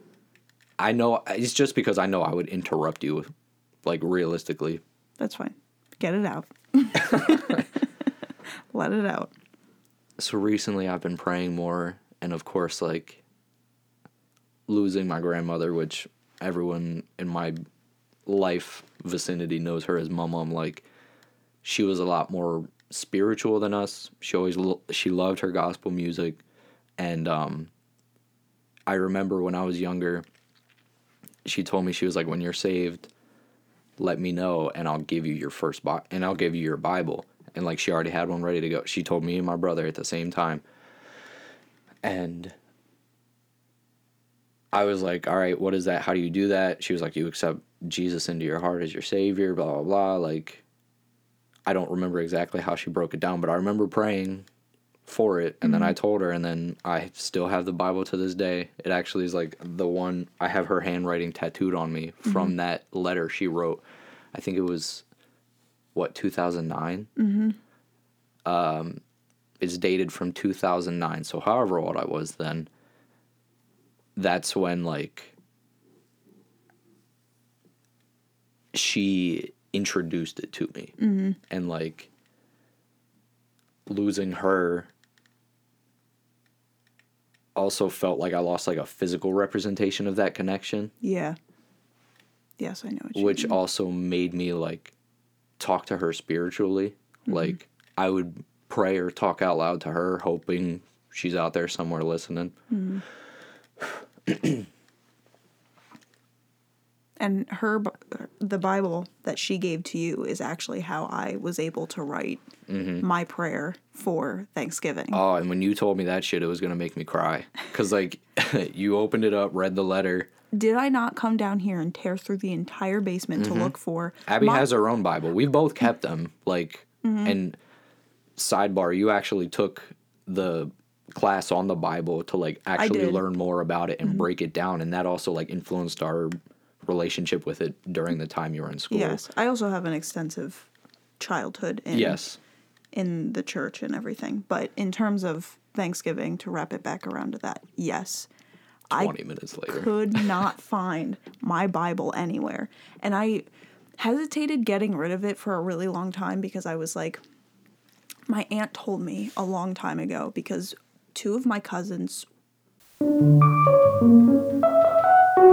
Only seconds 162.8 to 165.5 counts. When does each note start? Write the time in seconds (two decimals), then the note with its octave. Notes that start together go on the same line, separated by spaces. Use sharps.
163.01 D4
163.21 D3
163.42 D6
163.67 C#5
163.85 G#2
164.01 A#3
164.28 C#4
164.63 E5
164.85 E5
165.04 F#5
165.37 F#4